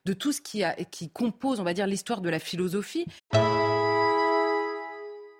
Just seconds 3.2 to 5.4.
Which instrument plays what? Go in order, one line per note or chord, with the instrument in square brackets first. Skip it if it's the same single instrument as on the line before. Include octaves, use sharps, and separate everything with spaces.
[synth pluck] A2 E5 [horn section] E4 [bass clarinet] G#4 [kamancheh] B5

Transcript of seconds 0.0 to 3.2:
tout ce qui, a, qui compose, on va dire, l'histoire de la philosophie.